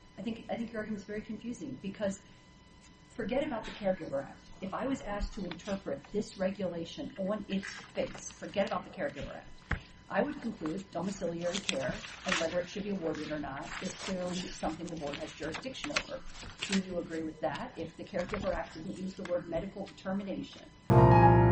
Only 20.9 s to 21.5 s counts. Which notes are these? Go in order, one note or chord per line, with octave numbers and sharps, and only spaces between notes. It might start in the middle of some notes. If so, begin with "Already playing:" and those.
Already playing: C2 A#2 F3 A#3
A#5
G#5
A#5